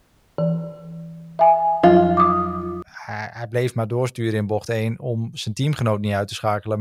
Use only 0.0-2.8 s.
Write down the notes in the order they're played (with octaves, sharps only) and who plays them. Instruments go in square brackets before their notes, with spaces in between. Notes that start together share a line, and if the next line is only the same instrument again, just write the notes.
[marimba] E3
E5 G#5
[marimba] F2 F3 F#3 [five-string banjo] F4
[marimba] D6 D#6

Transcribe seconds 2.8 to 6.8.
Hij, hij bleef maar doorsturen in bocht 1 om zijn teamgenoot niet uit te schakelen.